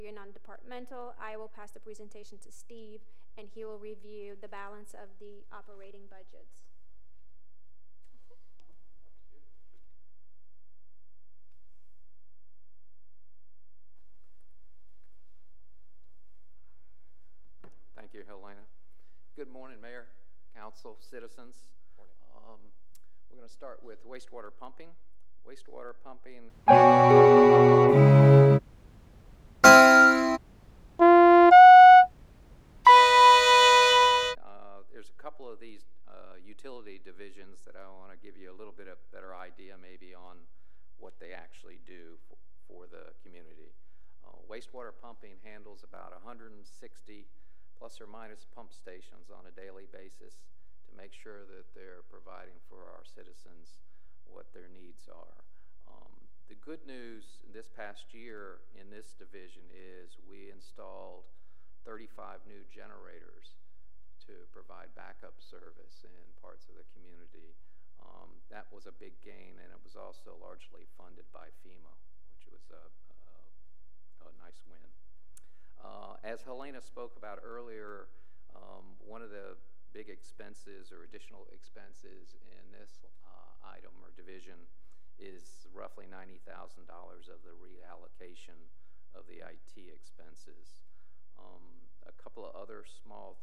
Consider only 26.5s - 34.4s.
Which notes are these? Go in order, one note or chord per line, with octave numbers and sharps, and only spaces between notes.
B2 F#4 C#5 D5 G5 G#5
G#4
C#3 G#3 E4
C4 E4 D#6 F6
F4
F#5
B4 D#5 B5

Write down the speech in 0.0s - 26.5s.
your non-departmental. I will pass the presentation to Steve, and he will review the balance of the operating budgets. Thank you, Helena. Good morning, Mayor, Council, citizens. Morning. Um, we're going to start with wastewater pumping. Wastewater pumping,